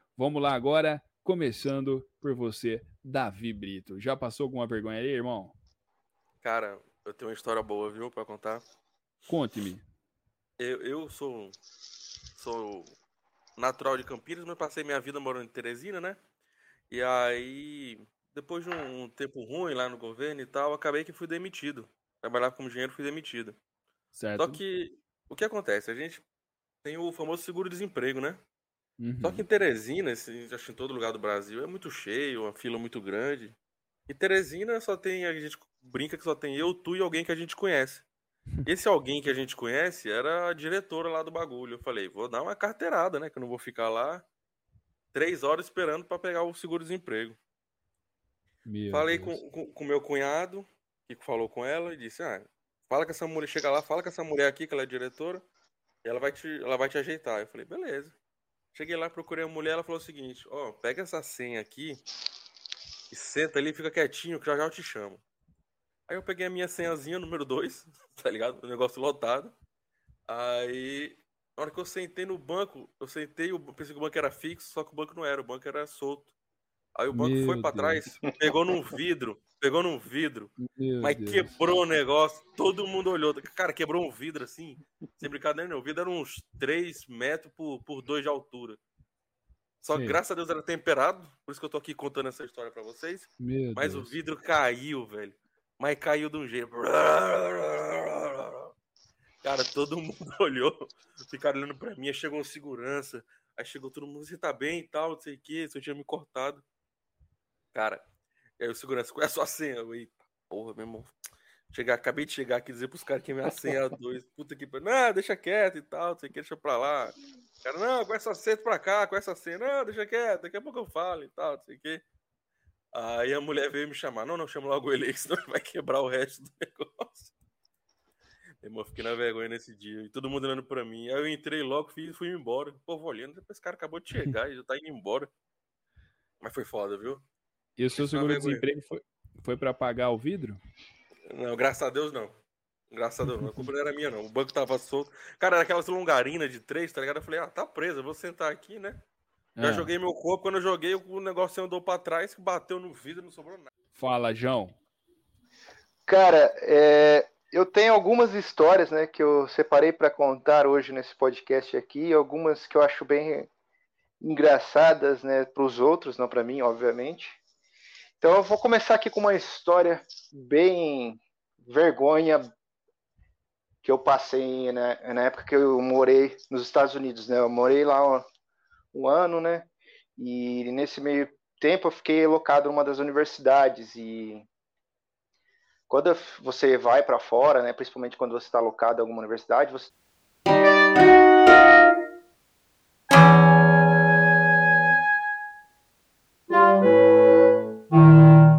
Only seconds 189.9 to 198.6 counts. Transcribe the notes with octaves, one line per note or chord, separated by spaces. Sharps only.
G3 D#4
D5
D#4 F#4 F#5
F4 A#4 D#5
E2 C#4 G#5
G3 F4
A2 A3 C#4 E4 B4
A#2 D#3 E4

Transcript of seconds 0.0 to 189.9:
Vamos lá agora, começando por você, Davi Brito. Já passou alguma vergonha aí, irmão? Cara, eu tenho uma história boa, viu, para contar. Conte-me. Eu, eu sou sou natural de Campinas, mas passei minha vida morando em Teresina, né? E aí depois de um, tempo ruim lá no governo e tal, acabei que fui demitido. Trabalhava como engenheiro, fui demitido. Certo. Só que o que acontece? A gente tem o famoso seguro-desemprego, né? Uhum. Só que em Teresina, assim, acho que em todo lugar do Brasil, é muito cheio, uma fila muito grande. E Teresina só tem, a gente brinca que só tem eu, tu e alguém que a gente conhece. Esse alguém que a gente conhece era a diretora lá do bagulho. Eu falei, vou dar uma carteirada, né? Que eu não vou ficar lá três horas esperando para pegar o seguro-desemprego. Meu Falei Deus. com, com, meu cunhado, que falou com ela, e disse: Ah, fala com essa mulher, chega lá, fala com essa mulher aqui, que ela é diretora, e ela vai te, ela vai te ajeitar. Eu falei, beleza. Cheguei lá, procurei a mulher, ela falou o seguinte: Ó, oh, pega essa senha aqui e senta ali, fica quietinho, que já já eu te chamo. Aí eu peguei a minha senhazinha, número 2, tá ligado? O negócio lotado. Aí, na hora que eu sentei no banco, eu sentei, eu pensei que o banco era fixo, só que o banco não era, o banco era solto. Aí o banco Meu foi para trás, pegou num vidro, pegou num vidro, Meu mas Deus. quebrou o negócio, todo mundo olhou. Cara, quebrou um vidro assim, sem brincadeira, não. O vidro era uns 3 metros por, por 2 de altura. Só que graças a Deus era temperado, por isso que eu tô aqui contando essa história para vocês. Meu mas Deus. o vidro caiu, velho. Mas caiu de um jeito. Cara, todo mundo olhou, ficaram olhando pra mim, aí chegou um segurança, aí chegou todo mundo, você tá bem e tal, não sei o que, eu tinha me cortado. Cara, aí o segurança, qual é a sua senha? Eu, eita, porra, meu irmão. Chegar, acabei de chegar aqui dizer pros caras que minha senha é dois. Puta que Não, deixa quieto e tal, não sei o que, deixa pra lá. Cara, não, com essa senha pra cá, com essa senha. Não, deixa quieto, daqui a pouco eu falo e tal, não sei o que. Aí a mulher veio me chamar. Não, não, chama logo ele aí, senão vai quebrar o resto do negócio. Meu irmão, fiquei na vergonha nesse dia. E todo mundo olhando pra mim. Aí eu entrei logo e fui embora. Pô, vou olhando, esse cara acabou de chegar e já tá indo embora. Mas foi foda, viu? E o seu seguro-desemprego foi, foi para pagar o vidro? Não, graças a Deus não. Graças a Deus não. A culpa não era minha, não. O banco tava solto. Cara, era aquelas longarinas de três, tá ligado? Eu falei, ah, tá preso, eu vou sentar aqui, né? Já é. joguei meu corpo. Quando eu joguei, o negócio andou pra trás, bateu no vidro, não sobrou nada. Fala, João. Cara, é, eu tenho algumas histórias, né, que eu separei para contar hoje nesse podcast aqui, algumas que eu acho bem engraçadas, né, para os outros, não para mim, obviamente. Então eu vou começar aqui com uma história bem vergonha que eu passei né, na época que eu morei nos Estados Unidos, né? Eu morei lá um, um ano, né? E nesse meio tempo eu fiquei alocado numa das universidades e quando você vai para fora, né, principalmente quando você está alocado em alguma universidade, você